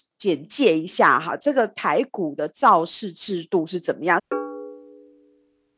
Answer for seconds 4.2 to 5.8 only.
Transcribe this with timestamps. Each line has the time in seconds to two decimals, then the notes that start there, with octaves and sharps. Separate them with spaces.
4.31 D4 G#4 B4